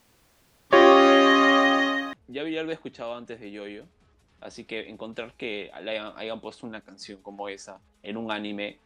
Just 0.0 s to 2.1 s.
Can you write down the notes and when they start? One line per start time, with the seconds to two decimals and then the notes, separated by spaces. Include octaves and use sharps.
0.73 C#4 F4 G4 C#5 D#5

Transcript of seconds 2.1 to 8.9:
Ya había algo escuchado antes de Yoyo, así que encontrar que le hayan, hayan puesto una canción como esa en un anime.